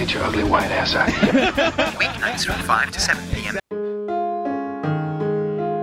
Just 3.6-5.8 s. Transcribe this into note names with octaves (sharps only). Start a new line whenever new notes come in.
G#3
F4
C#4
D#3
G#3
F4